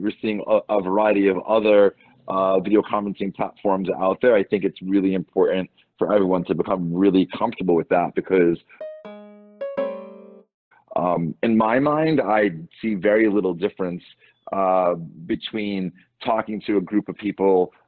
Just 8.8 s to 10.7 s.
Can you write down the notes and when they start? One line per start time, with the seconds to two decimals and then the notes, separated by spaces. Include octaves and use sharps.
8.81 D#5
9.05 G#3
9.61 C#5
9.77 G3 A3 C4 C#5